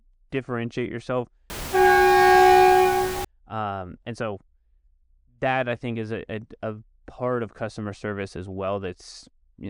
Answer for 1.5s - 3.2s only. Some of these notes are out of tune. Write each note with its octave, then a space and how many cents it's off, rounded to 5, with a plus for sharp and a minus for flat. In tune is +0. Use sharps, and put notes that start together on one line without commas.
F#4 +0 G#5 -45